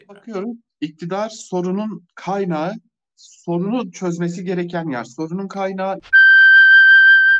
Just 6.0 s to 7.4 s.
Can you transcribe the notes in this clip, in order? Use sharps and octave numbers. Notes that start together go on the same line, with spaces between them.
G6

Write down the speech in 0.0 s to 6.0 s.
tekrar. Bakıyorum iktidar sorunun kaynağı sorunu çözmesi gereken yer. Sorunun kaynağı